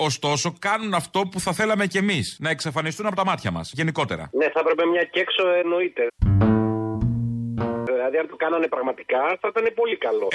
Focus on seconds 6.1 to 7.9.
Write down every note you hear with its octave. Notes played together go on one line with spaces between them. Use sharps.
A2
G2
A2
A#2
A2
A#2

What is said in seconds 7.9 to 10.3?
Δηλαδή, αν το κάνανε πραγματικά, θα ήταν πολύ καλό.